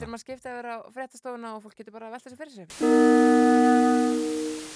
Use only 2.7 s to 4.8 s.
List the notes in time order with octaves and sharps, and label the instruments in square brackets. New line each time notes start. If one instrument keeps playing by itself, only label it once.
[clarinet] B3 [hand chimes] D#4 A#4